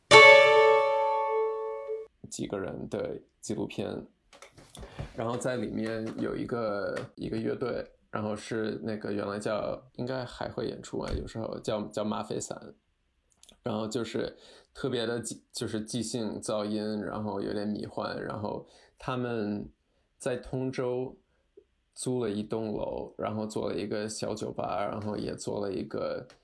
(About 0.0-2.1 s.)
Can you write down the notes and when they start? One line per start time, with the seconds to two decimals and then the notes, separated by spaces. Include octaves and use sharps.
0.11 A4 C#5 D5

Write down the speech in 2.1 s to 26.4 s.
几个人的纪录片，然后在里面有一个一个乐队，然后是那个原来叫应该还会演出啊，有时候叫叫马飞伞。然后就是特别的就是即兴噪音，然后有点迷幻。然后他们在通州租了一栋楼，然后做了一个小酒吧，然后也做了一个